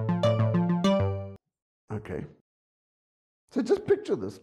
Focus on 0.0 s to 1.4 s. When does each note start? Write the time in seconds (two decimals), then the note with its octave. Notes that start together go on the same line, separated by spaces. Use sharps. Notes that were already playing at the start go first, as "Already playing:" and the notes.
Already playing: A2
0.09 F3
0.23 A2 D5
0.39 A2
0.54 F3
0.69 F3
0.84 G3 D5
1.00 G2